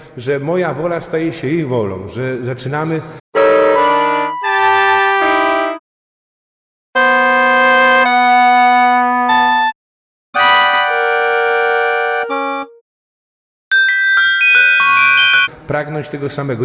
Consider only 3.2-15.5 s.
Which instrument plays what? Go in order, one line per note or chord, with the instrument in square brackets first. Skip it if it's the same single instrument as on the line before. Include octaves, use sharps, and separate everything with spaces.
[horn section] D#3 G3 D#4 [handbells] A4 C#5 E6
[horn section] D#3 D4 [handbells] B5
[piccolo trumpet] G4 [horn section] A5
[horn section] D#4 E4
[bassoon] B3 [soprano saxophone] C5
[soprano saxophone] F#5
A5
[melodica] D5 F#5 G5 [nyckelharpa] B5 D#6
[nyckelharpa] A#4
[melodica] C#4 D6
[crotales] G6
B6
F6
D#7
F#6
C#6
D7
G7
F#6